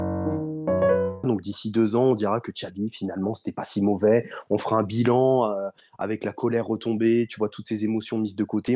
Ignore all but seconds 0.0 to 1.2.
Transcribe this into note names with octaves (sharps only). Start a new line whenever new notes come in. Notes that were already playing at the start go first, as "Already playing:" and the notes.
Already playing: F#1
D#3
F#2 C#5
C#5
B4